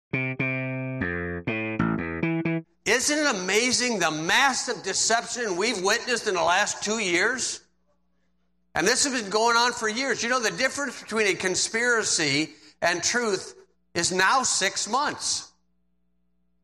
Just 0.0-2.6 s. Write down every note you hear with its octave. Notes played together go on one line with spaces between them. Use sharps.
C3
C3
F2
A2
A1
E2
E3
E3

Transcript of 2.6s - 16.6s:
isn't it amazing the massive deception we've witnessed in the last two years? And this has been going on for years. You know, the difference between a conspiracy and truth is now six months.